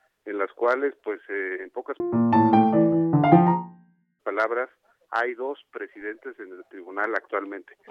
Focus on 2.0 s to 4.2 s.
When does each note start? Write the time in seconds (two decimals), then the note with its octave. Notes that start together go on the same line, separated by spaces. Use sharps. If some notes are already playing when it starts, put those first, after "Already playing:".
Already playing: F4
2.12 A#2
2.32 A2 A5
2.53 A3 G5
2.72 E3 D5
2.92 E3
3.13 D3
3.24 F5
3.32 F3 G5
3.47 A#5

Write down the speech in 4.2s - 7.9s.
palabras, hay dos presidentes en el tribunal actualmente.